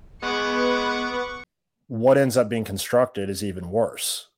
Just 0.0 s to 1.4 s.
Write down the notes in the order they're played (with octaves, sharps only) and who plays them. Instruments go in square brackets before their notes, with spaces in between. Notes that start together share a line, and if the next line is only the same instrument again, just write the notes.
[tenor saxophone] G#3 [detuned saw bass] B3 [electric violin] F#5 D6 [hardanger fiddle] C#6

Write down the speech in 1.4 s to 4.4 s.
what ends up being constructed is even worse.